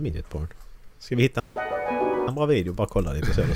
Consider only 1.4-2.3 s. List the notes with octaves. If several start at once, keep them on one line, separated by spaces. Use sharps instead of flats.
A4 D#5 F#5
B4 D5 F#5
B3 B4 G#5
D4 D#4 F#4 G4
A#4 B5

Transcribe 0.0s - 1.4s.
midget porn. Ska vi hitta